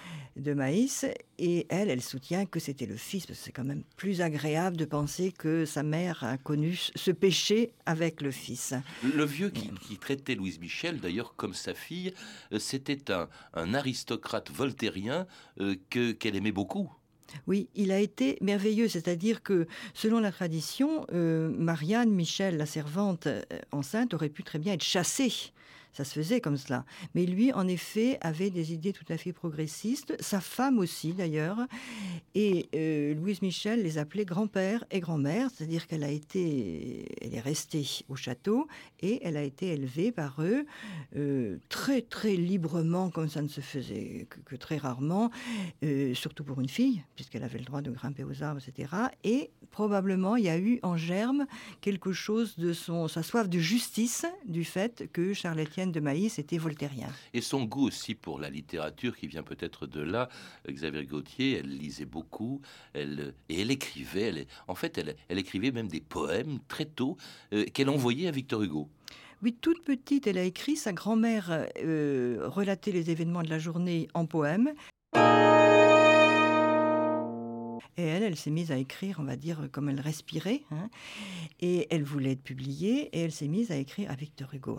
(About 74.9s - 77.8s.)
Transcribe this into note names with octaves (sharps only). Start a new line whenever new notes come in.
A#2 A#3 D#4 G#4 A4 D#5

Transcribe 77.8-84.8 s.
Et elle, elle s'est mise à écrire, on va dire, comme elle respirait. Hein. Et elle voulait être publiée. Et elle s'est mise à écrire à Victor Hugo.